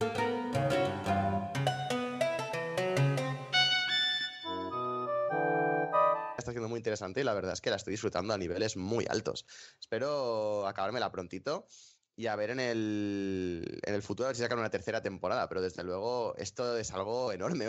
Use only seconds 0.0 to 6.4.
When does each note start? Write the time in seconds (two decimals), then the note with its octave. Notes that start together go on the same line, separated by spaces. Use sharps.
0.01 A#3 A4
0.15 B3 A#4
0.53 D#2 C#3
0.70 C#4 E4 F#4
0.85 G2
1.04 E2 G2 F4
1.55 C#3
1.67 F#5
1.90 B3
2.21 E4
2.39 A4
2.53 E3
2.78 F#3
2.97 C#3
3.17 C4
3.54 F#5
3.89 A6
4.45 F#2 E4
4.71 B2 D#6
5.07 D5
5.30 D3 E3 G5
5.93 D5 D#5 B5 D#6
6.15 A5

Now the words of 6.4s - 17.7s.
está siendo muy interesante y la verdad es que la estoy disfrutando a niveles muy altos. Espero acabármela prontito y a ver en el, en el futuro a ver si sacan una tercera temporada, pero desde luego esto es algo enorme,